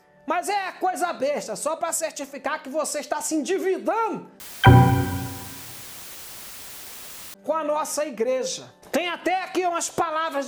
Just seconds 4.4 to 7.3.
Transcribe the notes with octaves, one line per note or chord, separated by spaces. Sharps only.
F#2 B2 B4 G5 G6